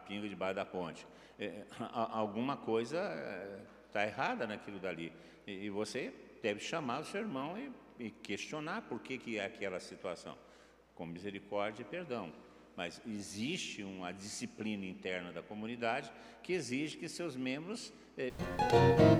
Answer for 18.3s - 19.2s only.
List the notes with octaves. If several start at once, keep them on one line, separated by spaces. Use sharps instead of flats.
F2 G#2 F3
B3 G#5
F#2 C3 F3 F4 A#4 F5
F2 A2 D#3 F3 D#4 E4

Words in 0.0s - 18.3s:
pinga debaixo da ponte. É, alguma coisa está errada naquilo dali. E, e, você deve chamar o seu irmão e, e questionar por que, que é aquela situação, com misericórdia e perdão mas existe uma disciplina interna da comunidade que exige que seus membros eh,